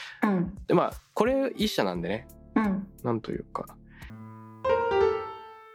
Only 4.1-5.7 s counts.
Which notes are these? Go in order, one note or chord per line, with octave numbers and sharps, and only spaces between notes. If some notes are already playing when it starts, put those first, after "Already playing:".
Already playing: A2
C5
A#4
G4
A4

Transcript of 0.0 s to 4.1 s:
うんでまあこれ一社なんでねうんなんというか